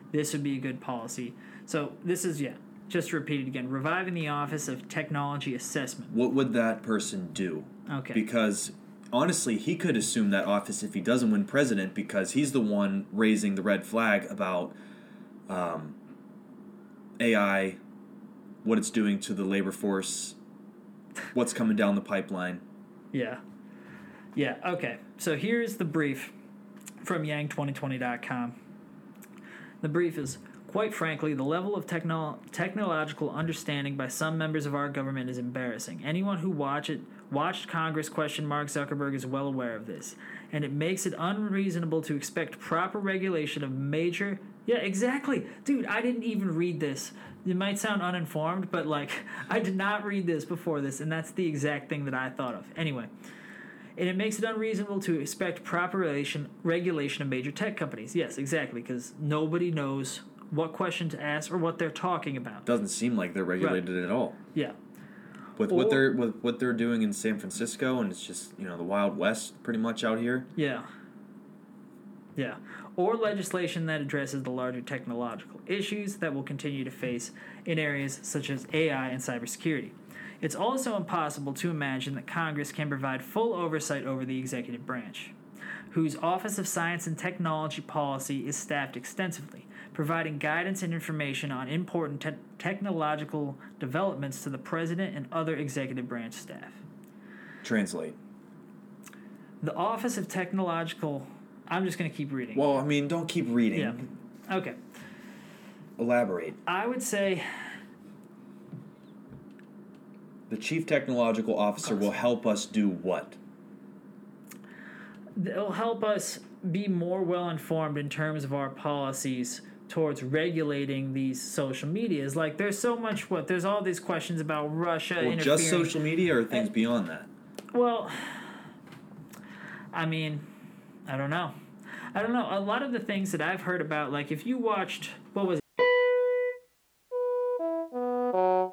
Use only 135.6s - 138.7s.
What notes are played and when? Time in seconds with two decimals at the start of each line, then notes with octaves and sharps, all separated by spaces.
135.79 B4
137.12 B4
137.59 E4
137.93 B3
138.33 F#3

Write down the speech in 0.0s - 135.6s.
this would be a good policy. So this is yeah, just to repeat it again: reviving the Office of Technology Assessment. What would that person do? Okay. Because honestly, he could assume that office if he doesn't win president because he's the one raising the red flag about um, AI, what it's doing to the labor force, what's coming down the pipeline. Yeah. Yeah, okay. So here's the brief from Yang2020.com. The brief is quite frankly, the level of techno- technological understanding by some members of our government is embarrassing. Anyone who watch it, watched Congress question Mark Zuckerberg is well aware of this, and it makes it unreasonable to expect proper regulation of major Yeah, exactly. Dude, I didn't even read this. It might sound uninformed, but like I did not read this before this, and that's the exact thing that I thought of. Anyway, and it makes it unreasonable to expect proper relation, regulation of major tech companies. Yes, exactly, because nobody knows what question to ask or what they're talking about. Doesn't seem like they're regulated at all. Yeah, With Or- what they're with what they're doing in San Francisco, and it's just you know the Wild West pretty much out here. yeah, yeah. Or legislation that addresses the larger technological issues that we'll continue to face in areas such as AI and cybersecurity. It's also impossible to imagine that Congress can provide full oversight over the executive branch, whose Office of Science and Technology Policy is staffed extensively, providing guidance and information on important te- technological developments to the President and other executive branch staff. Translate. The Office of Technological. I'm just going to keep reading. Well, I mean, don't keep reading. yeah. Okay. Elaborate. I would say The chief technological officer will help us do what? it'll help us be more well informed in terms of our policies towards regulating these social medias. Like, there's so much what there's all these questions about Russia Well, interfering. just social media or things And- beyond that? Well, I mean, I don't know. I don't know. A lot of the things that I've heard about, like if you watched, what was